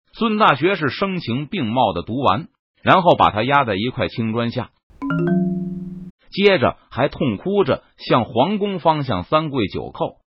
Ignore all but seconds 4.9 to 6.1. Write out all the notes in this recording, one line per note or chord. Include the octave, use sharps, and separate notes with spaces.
C#4
E3
F4
F#3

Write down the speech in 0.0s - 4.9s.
孙大学士，声情并茂的读完，然后把他压在一块青砖下，